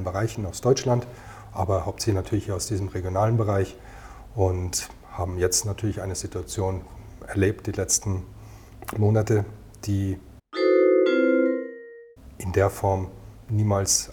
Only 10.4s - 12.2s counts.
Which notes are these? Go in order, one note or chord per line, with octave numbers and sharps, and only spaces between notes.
D#4 E4 F#4 A4 B4 C5
C4 E4 F4 B4 C5
A#4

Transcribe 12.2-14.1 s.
in der Form niemals